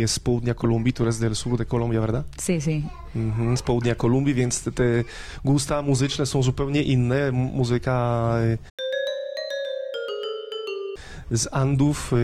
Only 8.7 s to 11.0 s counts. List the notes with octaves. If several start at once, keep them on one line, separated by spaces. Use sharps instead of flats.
C5
C#5
D5
D#5
C#5
C5
A#4
G#4
A4
A4
G4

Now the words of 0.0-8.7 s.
jest z południa Kolumbii, to jest del sur de Colombia, prawda? Sí, sí. Mhm, z południa Kolumbii, więc te, te gusta muzyczne są zupełnie inne. Muzyka